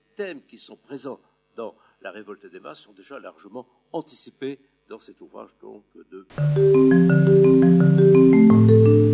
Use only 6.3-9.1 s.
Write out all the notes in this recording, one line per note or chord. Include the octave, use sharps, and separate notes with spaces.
D3
G4
C4
F3
D3
G4
C4
F3
D3
G4
C4
A3
A2
A4
D4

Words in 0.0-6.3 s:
thèmes qui sont présents dans la révolte des masses sont déjà largement anticipés dans cet ouvrage donc de